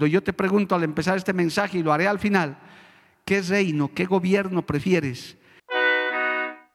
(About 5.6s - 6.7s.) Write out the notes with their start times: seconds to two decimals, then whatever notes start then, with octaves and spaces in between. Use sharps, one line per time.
5.70 D#4 F#4 B4
6.08 B3 D#4 F#4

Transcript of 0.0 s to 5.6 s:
Yo te pregunto al empezar este mensaje y lo haré al final, ¿qué reino, qué gobierno prefieres?